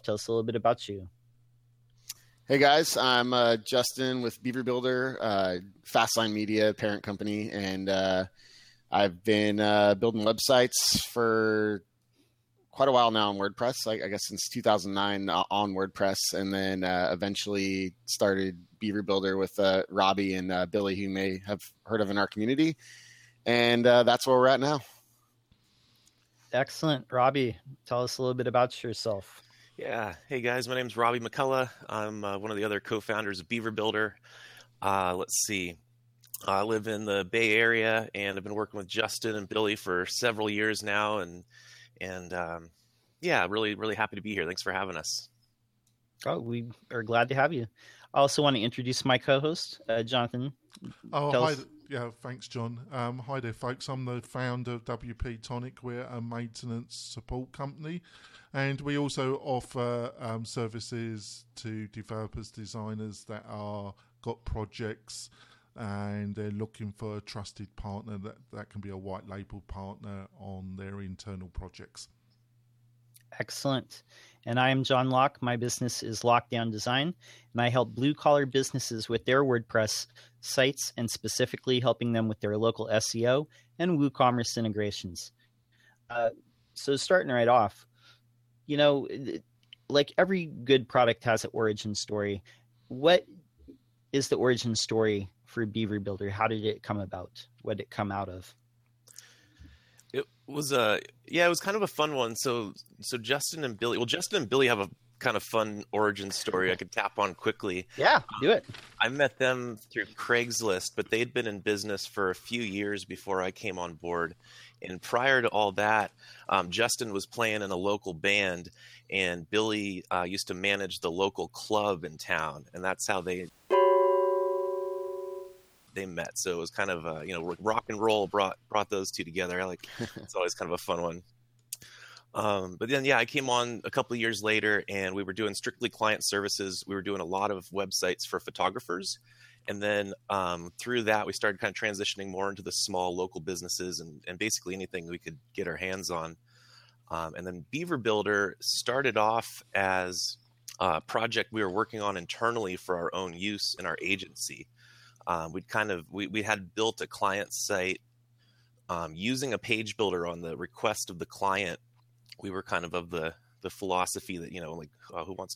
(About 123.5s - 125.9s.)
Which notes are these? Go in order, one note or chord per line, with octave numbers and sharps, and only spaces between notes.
F#4 G4 C#5 B5